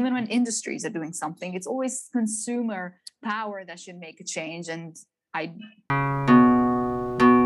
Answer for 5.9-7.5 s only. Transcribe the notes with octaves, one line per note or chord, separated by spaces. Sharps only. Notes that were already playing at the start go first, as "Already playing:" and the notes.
Already playing: C#3
B2
B2